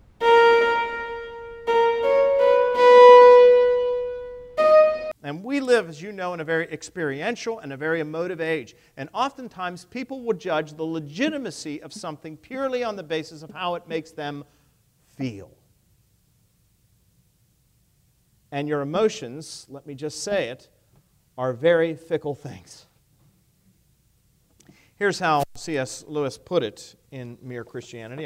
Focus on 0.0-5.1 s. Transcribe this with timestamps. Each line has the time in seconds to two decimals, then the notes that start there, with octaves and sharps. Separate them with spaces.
0.22 A#4
1.68 A#4
2.03 C#5
2.39 B4
2.76 B4
4.58 D#5